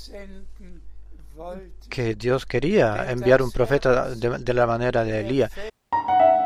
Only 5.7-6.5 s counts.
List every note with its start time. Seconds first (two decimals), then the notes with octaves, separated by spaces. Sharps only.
5.92 A#5
6.08 F#5
6.20 E5